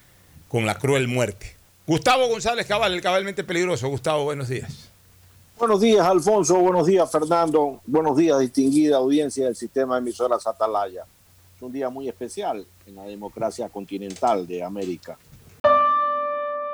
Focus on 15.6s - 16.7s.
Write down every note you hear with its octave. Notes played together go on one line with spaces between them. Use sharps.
D5 D6